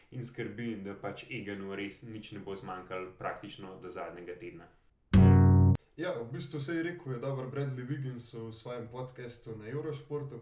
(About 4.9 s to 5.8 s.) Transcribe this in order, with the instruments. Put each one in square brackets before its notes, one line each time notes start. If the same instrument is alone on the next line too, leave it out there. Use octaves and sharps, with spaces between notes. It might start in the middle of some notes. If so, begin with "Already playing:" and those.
[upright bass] F#2 C3